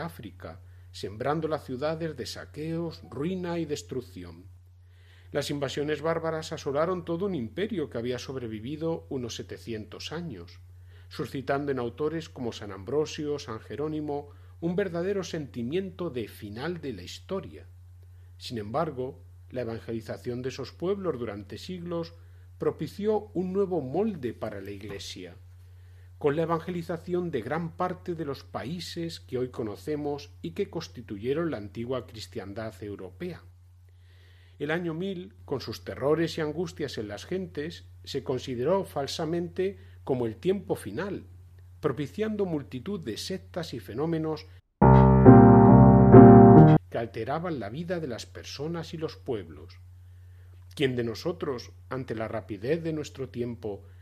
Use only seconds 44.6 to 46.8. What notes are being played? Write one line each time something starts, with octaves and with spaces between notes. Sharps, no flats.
C2
A#2 G3 C4
C2
A#2 G3 C4
D#3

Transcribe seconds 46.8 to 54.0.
que alteraban la vida de las personas y los pueblos. ¿Quién de nosotros, ante la rapidez de nuestro tiempo,